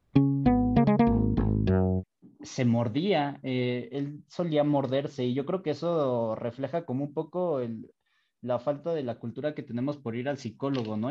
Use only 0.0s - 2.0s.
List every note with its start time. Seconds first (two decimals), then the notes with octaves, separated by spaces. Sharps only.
0.15 C#3 C#4
0.45 G#1 B3
0.76 C#3 A#3
0.87 G#3
0.99 A#3
1.07 G#1
1.37 G#1
1.67 F#2